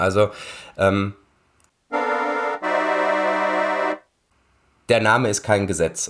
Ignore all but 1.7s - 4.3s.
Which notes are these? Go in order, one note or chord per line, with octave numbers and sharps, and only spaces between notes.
B3 C4 D4 A4 A#4 F5
G3 D#4 F#4 C5 D5 E5